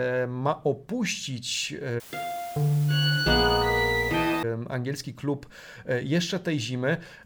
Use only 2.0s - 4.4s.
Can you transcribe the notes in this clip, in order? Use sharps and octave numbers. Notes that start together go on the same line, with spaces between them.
F5
D3
C#5 F#6
A#1 G#3 A#3 B3
A#4 B6
E3 D#5 G5 A5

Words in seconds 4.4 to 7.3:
angielski klub jeszcze tej zimy.